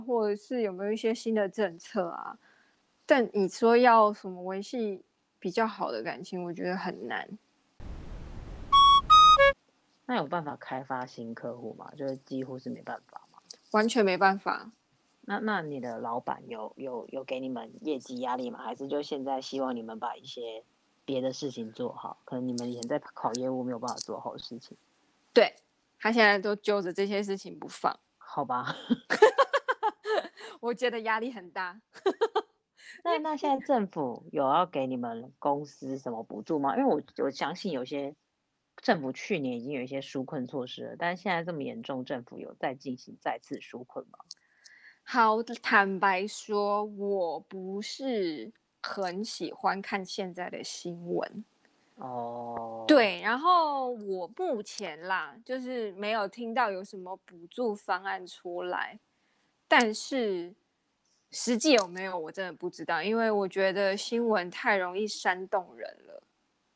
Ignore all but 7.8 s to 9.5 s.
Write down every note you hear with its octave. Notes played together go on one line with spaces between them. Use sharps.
C#6
D#6
C#5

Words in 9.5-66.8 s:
那有办法开发新客户吗？就是几乎是没办法吗？完全没办法。那那你的老板有有有给你们业绩压力吗？还是就现在希望你们把一些别别的事情做好，可能你们以前在考业务没有办法做好事情。对，他现在都揪着这些事情不放， 好吧？我觉得压力很大。那那现在政府有要给你们公司什么补助吗？因为我我相信有些政府去年已经有一些纾困措施了，但是现在这么严重，政府有在进行再次纾困吗？好，坦白说，我不是很喜欢看现在的新闻。哦，对，然后我目前啦，就是没有听到有什么补助方案出来，但是实际有没有，我真的不知道，因为我觉得新闻太容易煽动人了。